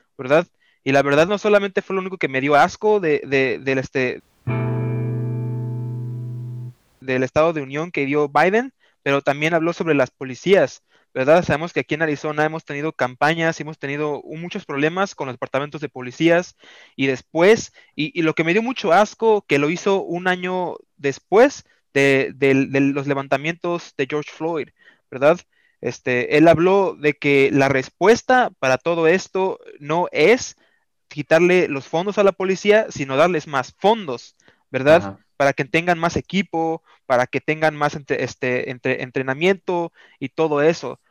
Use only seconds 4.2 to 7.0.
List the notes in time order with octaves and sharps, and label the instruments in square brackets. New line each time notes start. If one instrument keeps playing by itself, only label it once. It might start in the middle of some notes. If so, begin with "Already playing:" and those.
[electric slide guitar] B2 A3 E4 G4 A4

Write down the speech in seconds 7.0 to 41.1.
del estado de unión que dio Biden, pero también habló sobre las policías, ¿verdad? Sabemos que aquí en Arizona hemos tenido campañas, hemos tenido muchos problemas con los departamentos de policías y después, y, lo que me dio mucho asco, que lo hizo un año después de, de los levantamientos de George Floyd, ¿verdad? Este, él habló de que la respuesta para todo esto no es quitarle los fondos a la policía, sino darles más fondos, ¿verdad? Para que tengan más equipo, para que tengan más este, entrenamiento y todo eso.